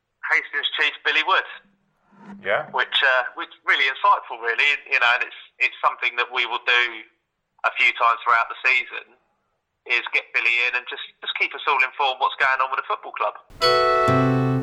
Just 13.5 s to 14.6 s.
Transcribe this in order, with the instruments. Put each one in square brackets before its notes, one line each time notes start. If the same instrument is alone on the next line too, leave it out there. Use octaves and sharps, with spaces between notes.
[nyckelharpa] F#4 A4 [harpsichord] B4 C#6 [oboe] E5
[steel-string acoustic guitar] C3